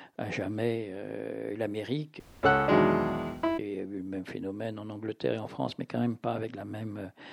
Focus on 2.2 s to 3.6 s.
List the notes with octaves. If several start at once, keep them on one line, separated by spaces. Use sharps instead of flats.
C#2 C#4 A4 F#5 F#6
E2 B2 D#3 F#3 G#3 D4
E4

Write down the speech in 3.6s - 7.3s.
Et il y a eu le même phénomène en Angleterre et en France, mais quand même pas avec la même